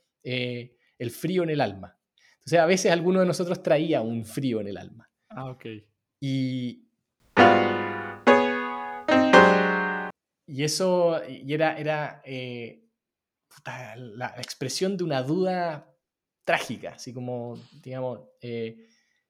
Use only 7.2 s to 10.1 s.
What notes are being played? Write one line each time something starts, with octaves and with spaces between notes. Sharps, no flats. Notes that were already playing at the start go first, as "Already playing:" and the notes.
G#2 G3 B3 F4 F#4 F5
B3 G#4 C#5
C4 D#4
F#3 G#3 D4 G4 C5